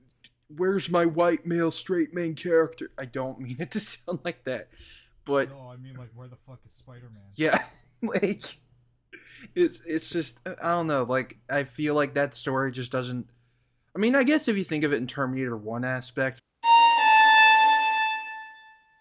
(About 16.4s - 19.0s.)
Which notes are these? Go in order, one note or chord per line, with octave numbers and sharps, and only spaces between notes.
A#5
A5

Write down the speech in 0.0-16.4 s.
where's my white male straight main character? I don't mean it to sound like that. But No, I mean like where the fuck is Spider Man? yeah, like it's it's just I don't know. Like I feel like that story just doesn't. I mean, I guess if you think of it in Terminator One aspects,